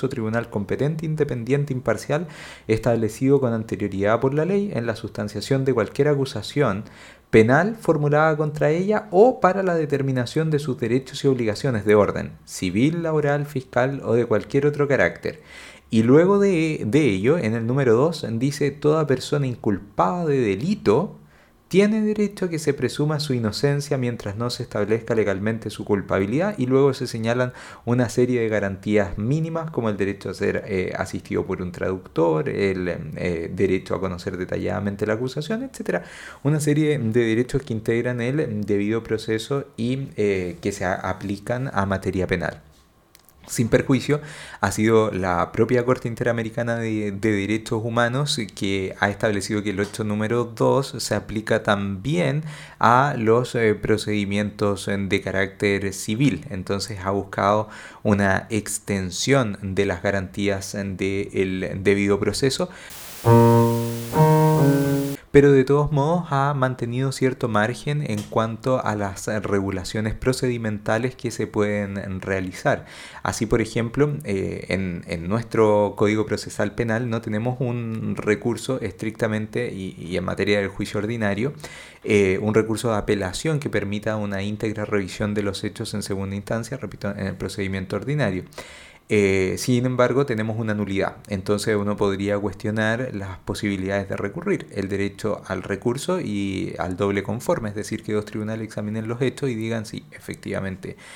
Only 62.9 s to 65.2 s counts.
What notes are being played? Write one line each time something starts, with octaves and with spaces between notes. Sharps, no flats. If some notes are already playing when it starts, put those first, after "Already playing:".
A#2
D#3
C#3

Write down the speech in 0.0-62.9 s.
o tribunal competente, independiente, imparcial, establecido con anterioridad por la ley en la sustanciación de cualquier acusación penal formulada contra ella o para la determinación de sus derechos y obligaciones de orden civil, laboral, fiscal o de cualquier otro carácter. Y luego de, ello, en el número 2, dice, toda persona inculpada de delito tiene derecho a que se presuma su inocencia mientras no se establezca legalmente su culpabilidad y luego se señalan una serie de garantías mínimas como el derecho a ser eh, asistido por un traductor, el eh, derecho a conocer detalladamente la acusación, etc. Una serie de derechos que integran el debido proceso y eh, que se aplican a materia penal sin perjuicio, ha sido la propia Corte Interamericana de, Derechos Humanos que ha establecido que el 8 número 2 se aplica también a los eh, procedimientos de carácter civil. Entonces ha buscado una extensión de las garantías del debido proceso,